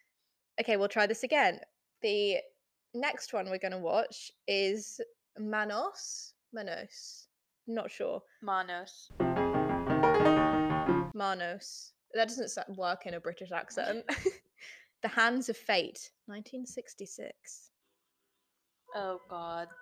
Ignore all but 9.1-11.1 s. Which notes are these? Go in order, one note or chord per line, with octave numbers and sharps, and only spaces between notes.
C3 F3
F2 G#4
C3 D#3
F2
C3 D#3
D#2 A#4
G#4
D#3
D#4
D#2
D#3
D#2
C#3 F3